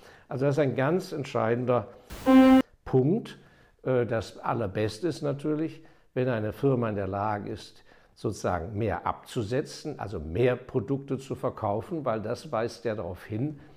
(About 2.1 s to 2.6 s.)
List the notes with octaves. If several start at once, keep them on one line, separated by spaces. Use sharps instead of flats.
C4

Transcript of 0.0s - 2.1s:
Also das ist ein ganz entscheidender